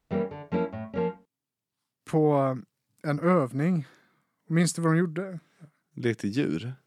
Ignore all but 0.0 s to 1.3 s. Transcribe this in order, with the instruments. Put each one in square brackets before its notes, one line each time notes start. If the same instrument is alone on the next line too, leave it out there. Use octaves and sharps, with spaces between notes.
[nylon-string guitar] E3 G3 A#3 C#4
D3
F3 A#3 C#4 E4
A2
F3 A#3 C#4